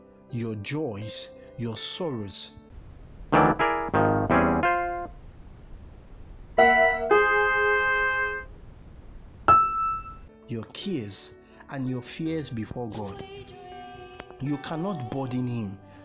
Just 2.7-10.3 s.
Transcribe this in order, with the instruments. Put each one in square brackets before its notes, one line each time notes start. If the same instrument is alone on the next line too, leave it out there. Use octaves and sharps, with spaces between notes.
[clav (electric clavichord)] D2 D#3 E3 F#3 D5 A5
E4 G#4 A#4 D5
G#1 D#3 F3
E2 G3 C4 C#4 G#4
F4 C5
[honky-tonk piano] A#3 E5 F#5 [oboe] B5
[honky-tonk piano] G#4 [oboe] C5
[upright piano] E6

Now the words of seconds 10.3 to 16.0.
your cares, and your fears before God. You cannot burden him,